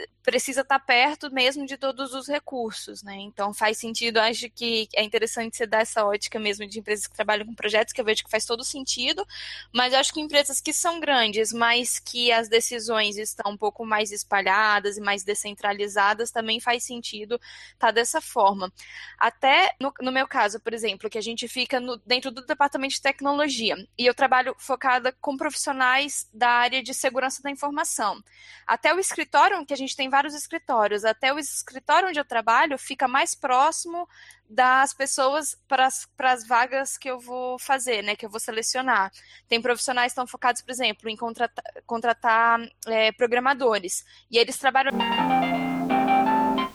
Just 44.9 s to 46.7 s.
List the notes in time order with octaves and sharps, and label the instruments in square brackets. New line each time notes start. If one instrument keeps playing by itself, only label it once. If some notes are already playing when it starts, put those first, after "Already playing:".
Already playing: [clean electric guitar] G3 A#3
A#5
A#5
F2 D3 F3 C4 A5
G5
F5
F5
A2 E3 G3 C4 G5
G5
A5
C6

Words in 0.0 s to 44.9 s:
precisa estar perto mesmo de todos os recursos, né? Então faz sentido, acho que é interessante você dar essa ótica mesmo de empresas que trabalham com projetos, que eu vejo que faz todo sentido, mas acho que empresas que são grandes, mas que as decisões estão um pouco mais espalhadas e mais descentralizadas, também faz sentido estar tá dessa forma. Até no, no meu caso, por exemplo, que a gente fica no, dentro do departamento de tecnologia. E eu trabalho focada com profissionais da área de segurança da informação. Até o escritório, que a gente tem vários escritórios, até o escritório onde eu trabalho fica mais próximo das pessoas para as vagas que eu vou fazer, né, que eu vou selecionar. Tem profissionais que estão focados, por exemplo, em contratar, contratar é, programadores, e eles trabalham